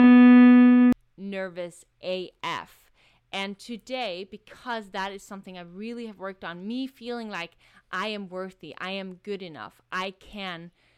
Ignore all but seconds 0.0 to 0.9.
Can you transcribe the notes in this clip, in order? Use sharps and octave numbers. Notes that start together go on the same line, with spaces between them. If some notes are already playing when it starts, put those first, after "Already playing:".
Already playing: B3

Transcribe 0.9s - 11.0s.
nervous AF. And today, because that is something I really have worked on, me feeling like I am worthy, I am good enough, I can